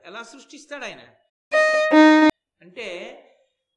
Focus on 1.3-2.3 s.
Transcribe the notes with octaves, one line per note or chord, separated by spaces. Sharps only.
D#5
D#4